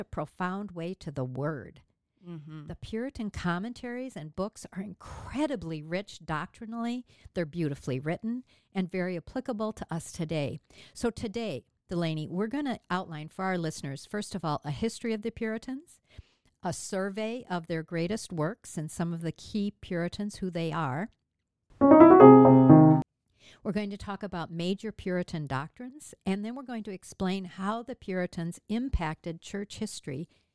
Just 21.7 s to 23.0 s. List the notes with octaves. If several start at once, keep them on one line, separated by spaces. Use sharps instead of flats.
C#4
D#4
E4
F#4
C3 G#4
C3
D#3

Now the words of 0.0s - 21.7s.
a profound way to the word. Mm-hmm. The Puritan commentaries and books are incredibly rich doctrinally. They're beautifully written and very applicable to us today. So, today, Delaney, we're going to outline for our listeners, first of all, a history of the Puritans, a survey of their greatest works and some of the key Puritans, who they are.